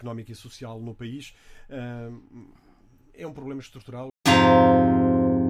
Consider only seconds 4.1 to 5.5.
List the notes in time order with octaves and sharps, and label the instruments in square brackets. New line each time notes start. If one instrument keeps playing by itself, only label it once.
[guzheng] F2 G#2 C3 F4 F5 A#5